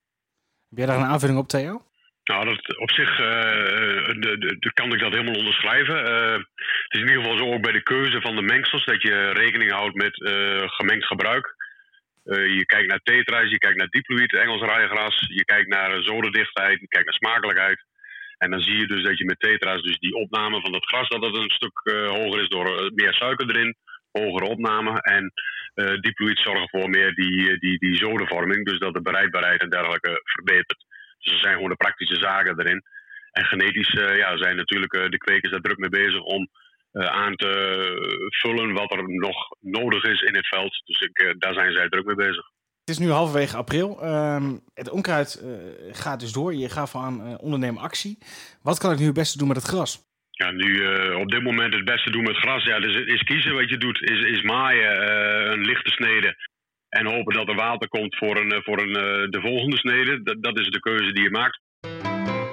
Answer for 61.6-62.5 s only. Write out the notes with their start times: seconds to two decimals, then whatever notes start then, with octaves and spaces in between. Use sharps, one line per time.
61.84 E3
62.00 G2 E4
62.26 A#2 C4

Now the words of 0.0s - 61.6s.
Heb jij daar een aanvulling op, Theo? Nou, dat, op zich uh, de, de, kan ik dat helemaal onderschrijven. het is in ieder geval zo ook bij de keuze van de mengsels dat je rekening houdt met gemengd gebruik. Uh, je kijkt naar tetra's, je kijkt naar diploïd, Engels rijgras, je kijkt naar zodendichtheid, je kijkt naar smakelijkheid. En dan zie je dus dat je met tetra's, dus die opname van dat gras, dat het een stuk uh, hoger is door uh, meer suiker erin, hogere opname. En uh, diploïd zorgt voor meer die, die, die zodenvorming, dus dat de bereidbaarheid en dergelijke verbetert. Dus er zijn gewoon de praktische zaken erin. En genetisch ja, zijn natuurlijk de kwekers daar druk mee bezig om aan te vullen wat er nog nodig is in het veld. Dus ik, daar zijn zij druk mee bezig. Het is nu halverwege april. Um, het onkruid uh, gaat dus door. Je gaat van ondernemen actie. Wat kan ik nu het beste doen met het gras? Ja, nu op dit moment het beste doen met gras. Ja, dus is kiezen wat je doet. Is, is maaien, een lichte snede. En hopen dat er water komt voor, een, voor een, de volgende snede. Dat, dat is de keuze die je maakt.